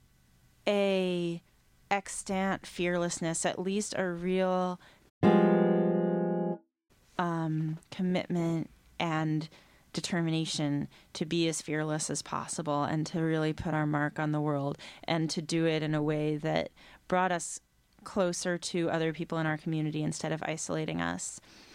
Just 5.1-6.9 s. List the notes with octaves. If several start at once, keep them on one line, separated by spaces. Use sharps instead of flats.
F3 G3 G#3 B3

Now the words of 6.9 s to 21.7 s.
um, commitment and determination to be as fearless as possible and to really put our mark on the world and to do it in a way that brought us closer to other people in our community instead of isolating us.